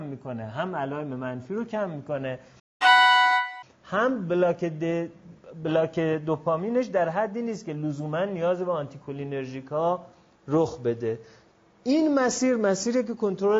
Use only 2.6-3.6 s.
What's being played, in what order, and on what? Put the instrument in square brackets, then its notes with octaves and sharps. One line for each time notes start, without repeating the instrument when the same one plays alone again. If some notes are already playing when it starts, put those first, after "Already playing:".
[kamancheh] F#5 B5